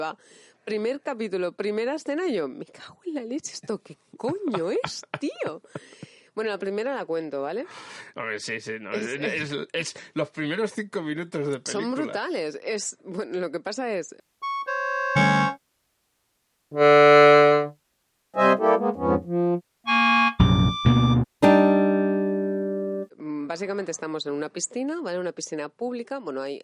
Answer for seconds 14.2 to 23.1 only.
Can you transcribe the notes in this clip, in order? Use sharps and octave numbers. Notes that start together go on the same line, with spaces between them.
C#6
C5 C#5
D3 G3 A3 C#4
D3
C3 G3 C5 D#5 E5 G#5
G3 A#3 E4 G4 A4
G#3 A#3 B3
F2 G#2 F3 B3 C#4
F3
A#3 G#5 C#6
A#1 F#2 C3 D6
D2 B2 A#3
G3 D4 D#4